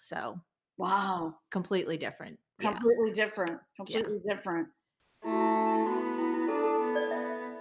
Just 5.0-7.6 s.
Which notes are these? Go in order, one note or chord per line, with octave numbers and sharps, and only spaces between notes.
A3 E4
F#4
E4
D4
E4
B3 F#4
E4
E4
D4 A4
A4
B3
D5
B3 E5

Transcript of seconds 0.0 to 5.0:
So, wow, completely different. Completely yeah. different. Completely yeah. different.